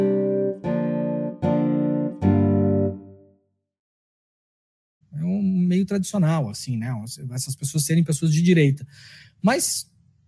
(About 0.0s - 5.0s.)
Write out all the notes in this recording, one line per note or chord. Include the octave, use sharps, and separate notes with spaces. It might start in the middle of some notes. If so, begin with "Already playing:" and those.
Already playing: C3 G3 D4 G4
D3 F3 A#3 D4
D3 F3 A#3 D4
G2 D3 G3 A#3 F4